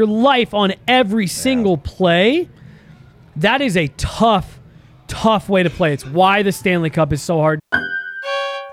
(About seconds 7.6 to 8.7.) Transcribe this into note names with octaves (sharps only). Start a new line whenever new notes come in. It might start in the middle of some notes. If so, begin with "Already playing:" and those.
F#6 G6
C#5 G5